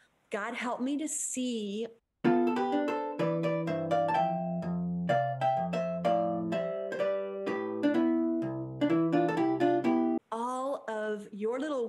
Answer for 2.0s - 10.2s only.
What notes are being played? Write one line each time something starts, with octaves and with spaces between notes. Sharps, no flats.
B3 F4 A4
A4
G4 B4
D4
A4 C5
E3 B4 D5
B4 D5
G2 C5 E5
D5 F5
A5
F2 E5 G5
F2
C3 D5 F5
E5 G5
F2
C5 E5
A2 D5 F5
G3 C5 E5
C5
G3 B4 D5
A2 G4 B4
D4
B3 E4
C2
D4
E3 E4
D4 F4
A4
C2 E4 G4
D4 F4
B3 E4 G4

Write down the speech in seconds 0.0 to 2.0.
God, help me to see